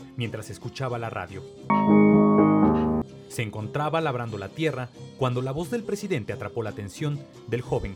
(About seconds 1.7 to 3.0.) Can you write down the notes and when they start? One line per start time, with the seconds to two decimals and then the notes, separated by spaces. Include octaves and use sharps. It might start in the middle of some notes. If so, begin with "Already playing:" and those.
Already playing: G#1 A#5 C#6
1.87 G#2 D#3 G#3
2.13 G#1
2.38 G#2 D#3 G#3
2.62 D#2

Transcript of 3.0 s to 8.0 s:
Se encontraba labrando la tierra cuando la voz del presidente atrapó la atención del joven